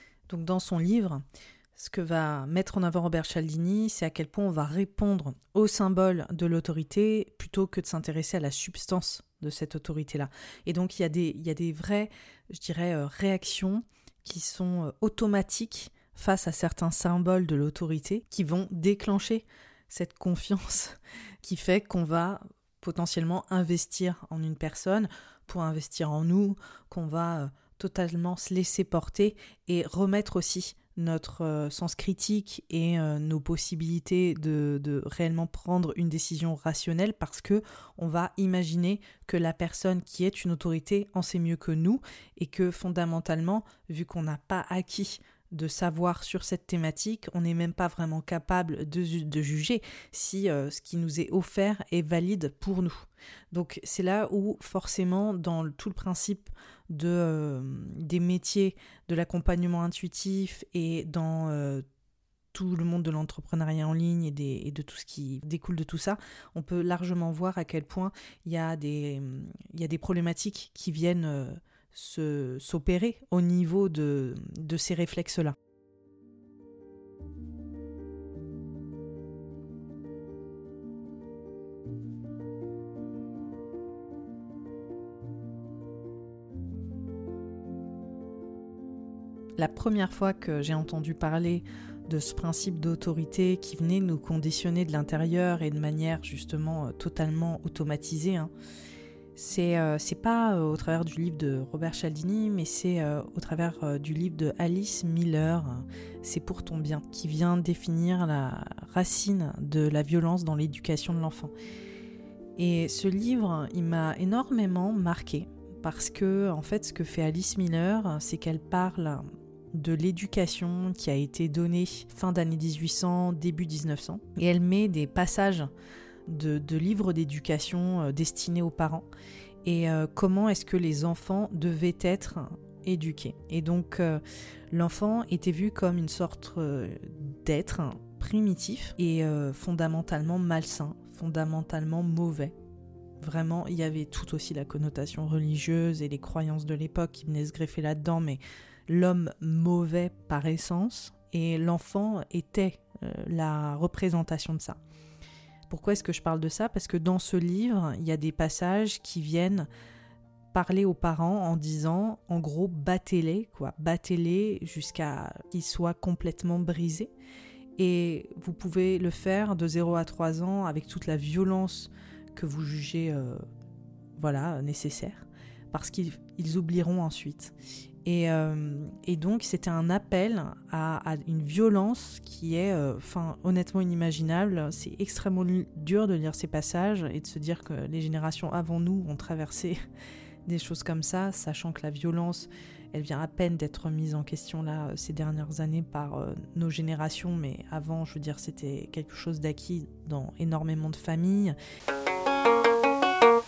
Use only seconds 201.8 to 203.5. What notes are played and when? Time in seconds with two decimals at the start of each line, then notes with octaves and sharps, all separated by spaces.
201.88 C#3
202.07 F#3
202.26 C#4
202.45 A#3
202.64 A#3
202.83 C#4
203.02 F#4
203.22 A#3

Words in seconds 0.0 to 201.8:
Donc dans son livre, ce que va mettre en avant Robert Cialdini, c'est à quel point on va répondre au symbole de l'autorité plutôt que de s'intéresser à la substance de cette autorité-là. Et donc il y, a des, il y a des vraies, je dirais, euh, réactions qui sont euh, automatiques face à certains symboles de l'autorité qui vont déclencher cette confiance qui fait qu'on va potentiellement investir en une personne pour investir en nous, qu'on va euh, totalement se laisser porter et remettre aussi notre euh, sens critique et euh, nos possibilités de, réellement prendre une décision rationnelle parce que on va imaginer que la personne qui est une autorité en sait mieux que nous et que fondamentalement, vu qu'on n'a pas acquis de savoir sur cette thématique, on n'est même pas vraiment capable de, de juger si euh, ce qui nous est offert est valide pour nous. Donc c'est là où forcément dans tout le principe de, euh, des métiers de l'accompagnement intuitif et dans euh, tout le monde de l'entrepreneuriat en ligne et, et, de tout ce qui découle de tout ça, on peut largement voir à quel point il y il y a des problématiques qui viennent s'opérer au niveau de, ces réflexes-là. La première fois que j'ai entendu parler de ce principe d'autorité qui venait nous conditionner de l'intérieur et de manière justement totalement automatisée, hein, c'est euh, c'est pas euh, au travers du livre de Robert Cialdini, mais c'est euh, au travers du livre de Alice Miller, C'est pour ton bien, qui vient définir la racine de la violence dans l'éducation de l'enfant. Et ce livre, il m'a énormément marqué parce que en fait, ce que fait Alice Miller, c'est qu'elle parle de l'éducation qui a été donnée fin d'année 1800, début 1900, et elle met des passages de, livres d'éducation euh, destinés aux parents et euh, comment est-ce que les enfants devaient être éduqués? Et donc euh, l'enfant était vu comme une sorte d'être primitif et fondamentalement malsain, fondamentalement mauvais. Vraiment, il y avait tout aussi la connotation religieuse et les croyances de l'époque qui venaient se greffer là-dedans, mais l'homme mauvais par essence et l'enfant était la représentation de ça. Pourquoi est-ce que je parle de ça? Parce que dans ce livre, il y a des passages qui viennent parler aux parents en disant, en gros, battez-les, quoi, battez-les jusqu'à qu'ils soient complètement brisés. Et vous pouvez le faire de 0 à 3 ans avec toute la violence que vous jugez, euh, voilà, nécessaire, parce qu'ils oublieront ensuite. Euh, et, donc c'était un appel à, une violence qui est, euh, honnêtement inimaginable. C'est extrêmement dur de lire ces passages et de se dire que les générations avant nous ont traversé des choses comme ça, sachant que la violence, elle vient à peine d'être mise en question là ces dernières années par euh, nos générations, mais avant, je veux dire, c'était quelque chose d'acquis dans énormément de familles,